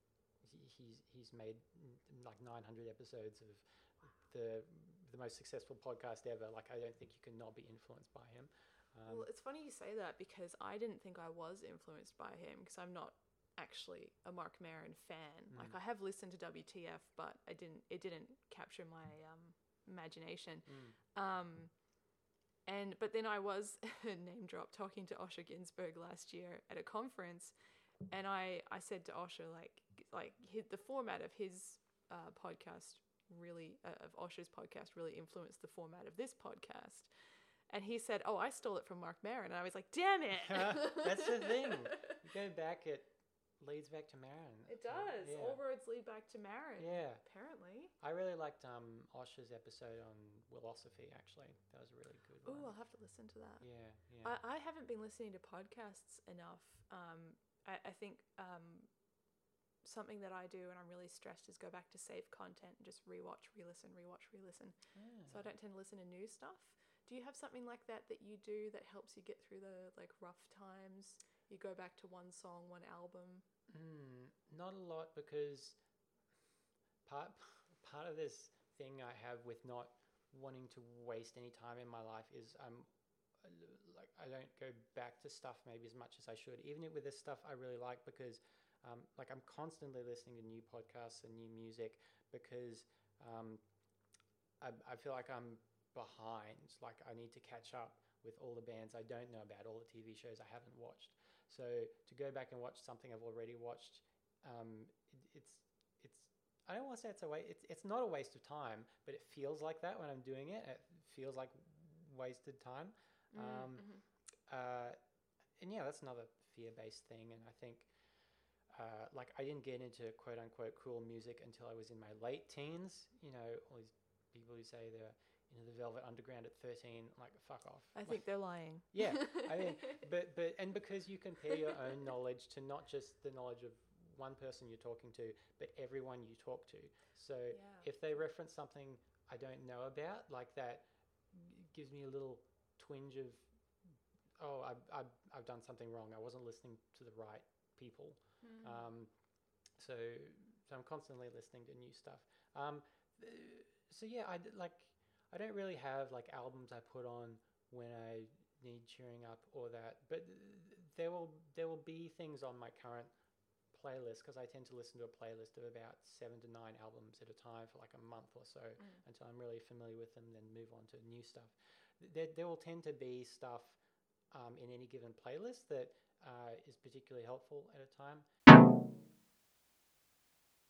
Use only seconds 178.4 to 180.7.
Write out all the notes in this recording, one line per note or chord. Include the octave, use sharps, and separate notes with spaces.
C3 D#3 F#3 A3 B3 C#4